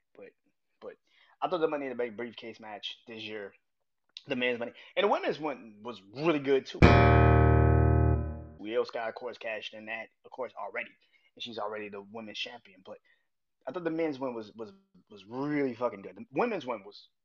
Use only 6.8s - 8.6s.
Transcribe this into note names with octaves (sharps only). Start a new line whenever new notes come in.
D#2 A#2